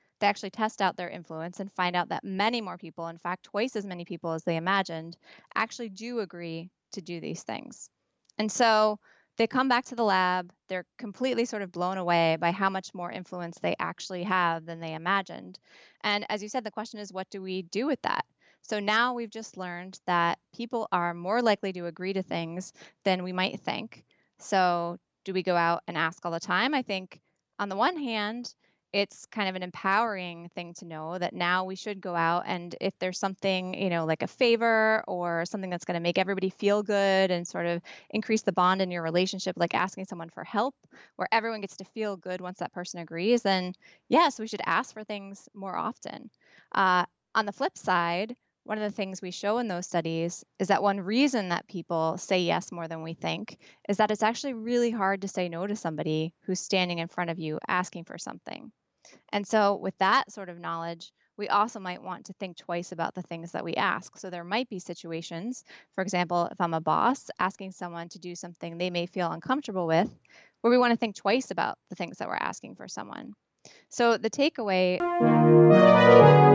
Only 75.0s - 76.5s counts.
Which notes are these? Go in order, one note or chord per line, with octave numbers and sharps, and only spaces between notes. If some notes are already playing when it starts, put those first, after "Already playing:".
Already playing: F4
D#3 A#3
A#2 F#3 A#3 D#5
D5
B4
A#4
D3 F#3 B3 G#4